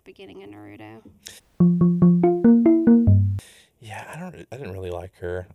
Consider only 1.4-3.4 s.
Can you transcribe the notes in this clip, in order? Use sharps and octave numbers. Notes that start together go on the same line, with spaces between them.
F3
F3
F3
F4
A#3
E4
A#3
G2